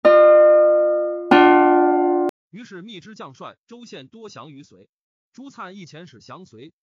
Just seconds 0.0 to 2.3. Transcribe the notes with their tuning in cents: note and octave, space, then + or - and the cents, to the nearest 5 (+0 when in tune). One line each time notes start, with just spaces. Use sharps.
F4 +0 D#5 -45
D4 +0 F4 +15 F#5 +35